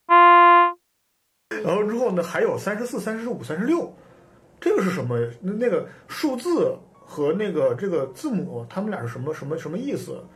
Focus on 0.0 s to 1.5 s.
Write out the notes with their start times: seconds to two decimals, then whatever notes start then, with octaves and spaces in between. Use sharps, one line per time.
0.10 F4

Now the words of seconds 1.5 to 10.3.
然后之后呢，还有三十四、三十五、三十六，这个是什么？那那个数字和那个这个字母，它们俩是什么什么什么意思？